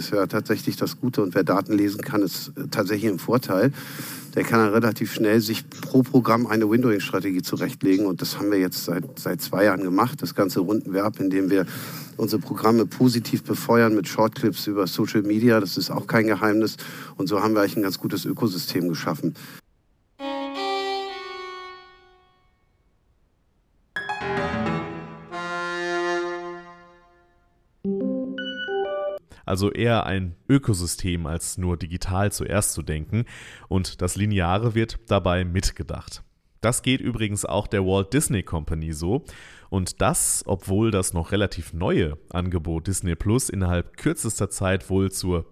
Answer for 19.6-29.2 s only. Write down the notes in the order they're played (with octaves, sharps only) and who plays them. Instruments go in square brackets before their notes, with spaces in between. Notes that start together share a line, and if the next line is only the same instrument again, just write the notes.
[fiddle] C#4 D#4
G4
F#4
[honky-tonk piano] G#6
G#5
F1
E2
A2
E3
[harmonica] F3 F4
[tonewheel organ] G3
C4
F#6
G4
D5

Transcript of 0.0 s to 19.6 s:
ist ja tatsächlich das Gute und wer Daten lesen kann, ist tatsächlich ein Vorteil der kann dann relativ schnell sich pro Programm eine Windowing-Strategie zurechtlegen. Und das haben wir jetzt seit, seit zwei Jahren gemacht. Das ganze Rundenwerb, indem wir unsere Programme positiv befeuern mit Shortclips über Social Media. Das ist auch kein Geheimnis. Und so haben wir eigentlich ein ganz gutes Ökosystem geschaffen.